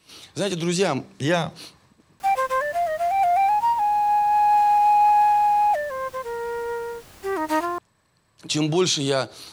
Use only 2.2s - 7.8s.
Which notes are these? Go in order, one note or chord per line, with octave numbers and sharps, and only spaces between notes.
G5
C5
C5
D5
F5
D#5
F5
G5
F5
G5
G#5
A#5
A#5
G#5
D5
C5
C5
A#4
G4
D#4
D#4
F4